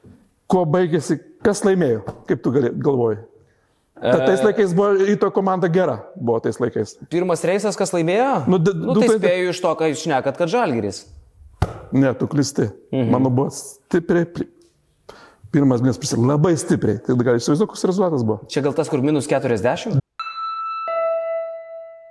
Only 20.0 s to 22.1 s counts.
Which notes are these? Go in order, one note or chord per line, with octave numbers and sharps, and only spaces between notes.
E6
E5